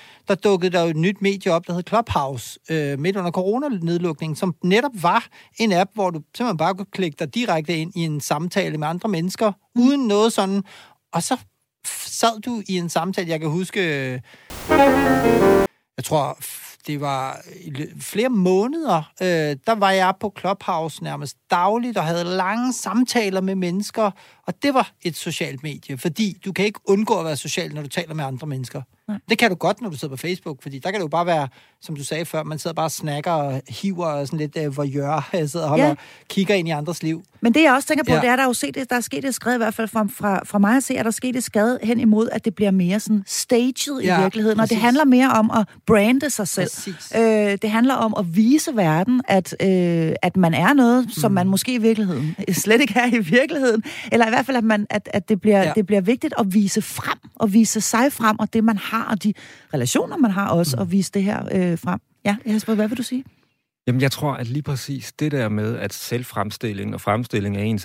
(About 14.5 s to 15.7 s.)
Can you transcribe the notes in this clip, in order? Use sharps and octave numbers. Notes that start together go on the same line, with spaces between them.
F2 D#4
C#4
F2 C4
C#4
C#3 C4
F2 A#3
D#2 G3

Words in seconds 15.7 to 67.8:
jeg tror det var flere måneder, øh, der var jeg på Clubhouse nærmest dagligt og havde lange samtaler med mennesker, og det var et socialt medie, fordi du kan ikke undgå at være social, når du taler med andre mennesker. Nej. Det kan du godt, når du sidder på Facebook, fordi der kan det jo bare være, som du sagde før, man sidder bare og snakker og hiver og sådan lidt, uh, hvor jeg sidder og holder, ja. kigger ind i andres liv. Men det jeg også tænker på, ja. det er, der er jo set, der er sket et skred, i hvert fald fra, fra, fra mig at se, at der er sket et skred hen imod, at det bliver mere sådan staged ja, i virkeligheden, præcis. og det handler mere om at brande sig selv. Øh, det handler om at vise verden, at, øh, at man er noget, som mm. man måske i virkeligheden slet ikke er i virkeligheden, eller hvert fald, at, man, at, at det, bliver, ja. det bliver vigtigt at vise frem, og vise sig frem, og det man har, og de relationer, man har også, mm. at vise det her øh, frem. Ja, Jesper, hvad vil du sige? Jamen, jeg tror, at lige præcis det der med, at selvfremstilling og fremstilling af ens